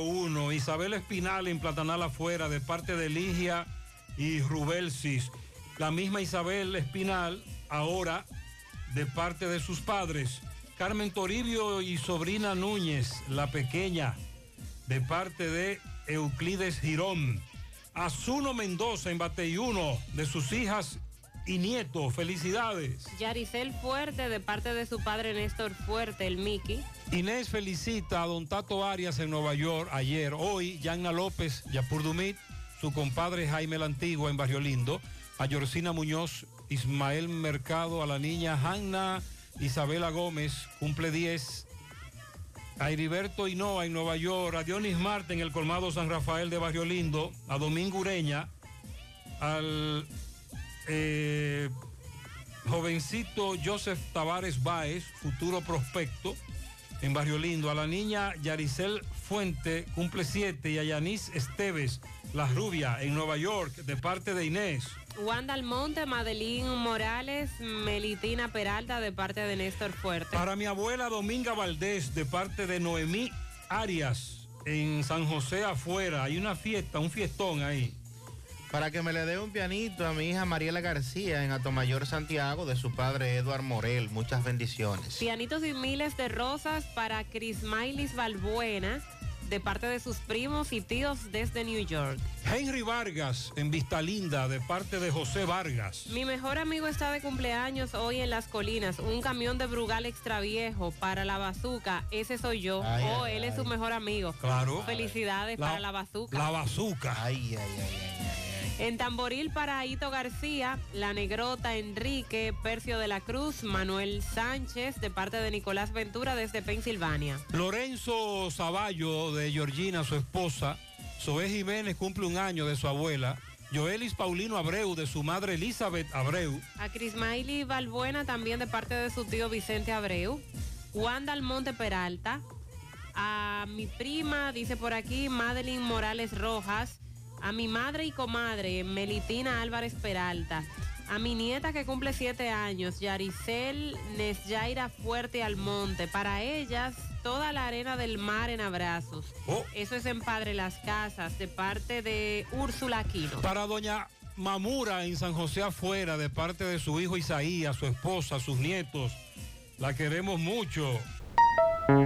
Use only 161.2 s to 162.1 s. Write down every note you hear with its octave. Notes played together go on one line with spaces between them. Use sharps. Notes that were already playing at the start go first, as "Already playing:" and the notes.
A#5
E5
C#3